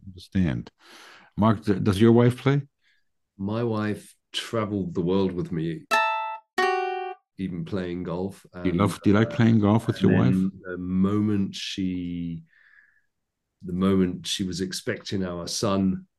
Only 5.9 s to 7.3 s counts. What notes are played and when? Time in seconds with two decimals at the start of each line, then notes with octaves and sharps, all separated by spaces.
5.91 E5 A5 A#5
6.58 F#4 G4